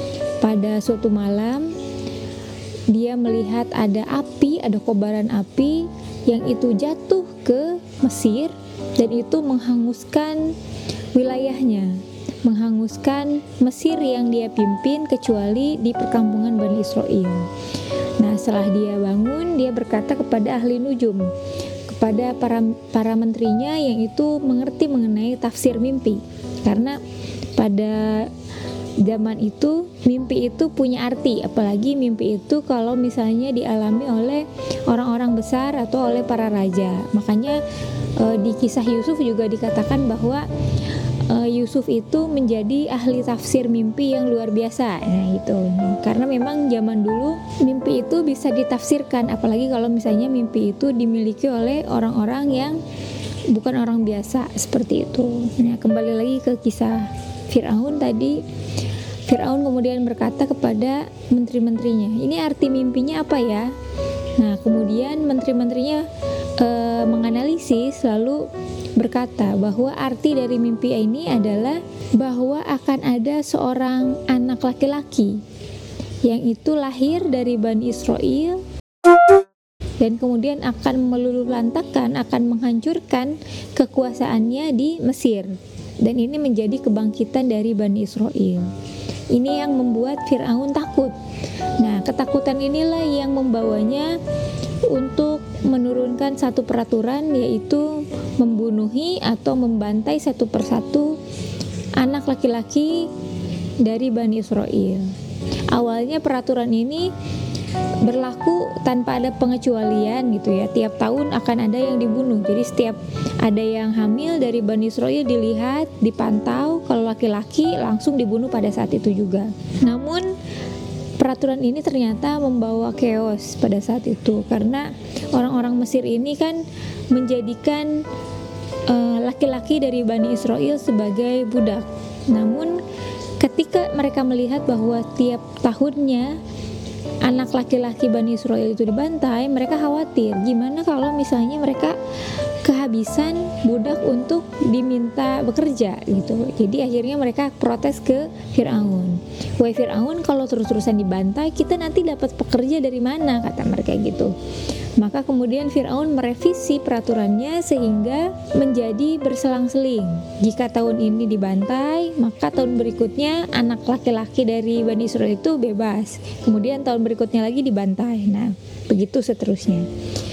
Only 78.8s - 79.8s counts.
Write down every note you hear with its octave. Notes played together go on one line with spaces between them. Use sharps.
F4 F5
G4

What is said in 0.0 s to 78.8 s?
pada suatu malam dia melihat ada api, ada kobaran api yang itu jatuh ke Mesir dan itu menghanguskan wilayahnya, menghanguskan Mesir yang dia pimpin kecuali di perkampungan Bani Israel. Nah, setelah dia bangun, dia berkata kepada ahli nujum, kepada para para menterinya yang itu mengerti mengenai tafsir mimpi. Karena pada zaman itu mimpi itu punya arti. Apalagi mimpi itu kalau misalnya dialami oleh orang-orang besar atau oleh para raja. Makanya e, di kisah Yusuf juga dikatakan bahwa e, Yusuf itu menjadi ahli tafsir mimpi yang luar biasa. Nah itu karena memang zaman dulu mimpi itu bisa ditafsirkan. Apalagi kalau misalnya mimpi itu dimiliki oleh orang-orang yang bukan orang biasa seperti itu. Nah kembali lagi ke kisah Fir'aun tadi Fir'aun kemudian berkata kepada menteri-menterinya ini arti mimpinya apa ya? Nah kemudian menteri-menterinya e, menganalisis lalu berkata bahwa arti dari mimpi ini adalah bahwa akan ada seorang anak laki-laki yang itu lahir dari Bani Israel